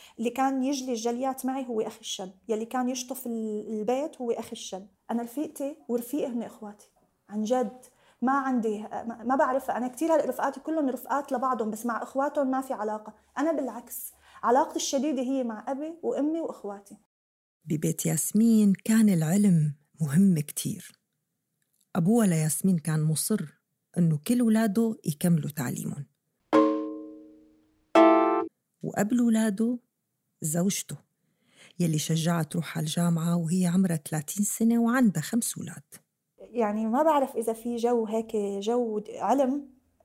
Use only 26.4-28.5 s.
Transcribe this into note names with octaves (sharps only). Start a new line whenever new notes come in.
A#3 D#4 A4 C#5 C6
A3 E4 F4 G4 A4 E5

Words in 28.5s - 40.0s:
وقبل ولاده زوجته يلي شجعها تروح على الجامعة وهي عمرها 30 سنة وعندها خمس أولاد يعني ما بعرف إذا في جو هيك جو علم